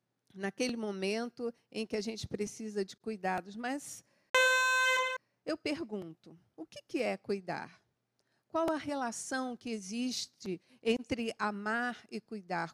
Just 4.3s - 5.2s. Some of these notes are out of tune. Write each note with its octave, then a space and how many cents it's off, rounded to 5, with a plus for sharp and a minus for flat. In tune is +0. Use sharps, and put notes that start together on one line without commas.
C5 -30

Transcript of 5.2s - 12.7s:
eu pergunto: o que é cuidar? Qual a relação que existe entre amar e cuidar?